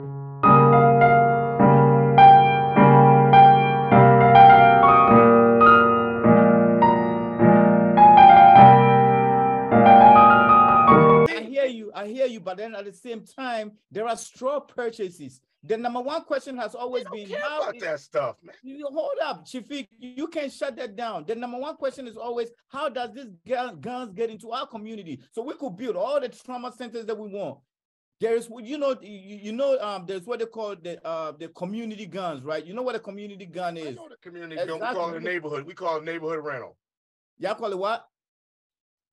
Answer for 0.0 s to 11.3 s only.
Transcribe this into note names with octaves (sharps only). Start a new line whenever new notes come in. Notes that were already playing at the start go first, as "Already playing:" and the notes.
Already playing: C#3
C#3 G3 A#3 D#6
F5
F5
C#3 G3 A#3
G5
C#3 G3 A#3
G5
C3 G3 A#3 F5
F5
G5
F5
C#6
D#6
A#2 G3 A#3 D#6
D#6
F6
A#2 F3 G#3
A#5
A#2 F3 G#3
G#5
G5
F5
G5
C3 G3 A#3 G5
A#2 G#3 F5
G5
G#5
D#6
F6
D#6
D#6
D#3 G3 A#3 C#6
C#6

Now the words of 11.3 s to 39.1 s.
I hear you. I hear you. But then at the same time, there are straw purchases. the number one question has always been care how about is- that stuff, man. you hold up, Shafiq. You can't shut that down. The number one question is always how does this gun, guns get into our community? So we could build all the trauma centers that we want. There's you know you, you know um there's what they call the uh the community guns, right? You know what a community gun I is? know the community. gun. We call it a neighborhood. We call it neighborhood rental. Y'all call it what?